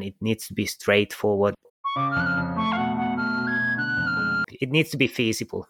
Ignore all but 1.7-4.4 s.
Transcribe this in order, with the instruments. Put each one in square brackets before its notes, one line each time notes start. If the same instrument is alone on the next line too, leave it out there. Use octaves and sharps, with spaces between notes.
[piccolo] C#6
[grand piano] C#3 [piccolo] D6
[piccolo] F6
[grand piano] F2 [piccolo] F#6
[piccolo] F6
[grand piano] F2
[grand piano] A3 [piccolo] C#6
[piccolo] F5
[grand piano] B2 [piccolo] F#5
[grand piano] B2 [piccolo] F#5
[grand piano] A3 [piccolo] F6
[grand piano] B2
[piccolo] G#6
[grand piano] B2
[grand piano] D3 [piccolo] F#6
[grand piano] F2
[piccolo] F6
[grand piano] G#3